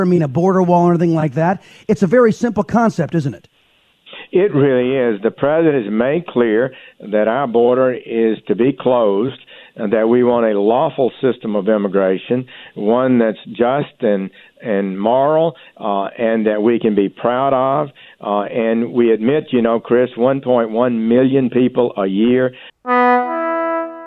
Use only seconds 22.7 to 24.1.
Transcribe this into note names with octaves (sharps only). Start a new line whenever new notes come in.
B3
E4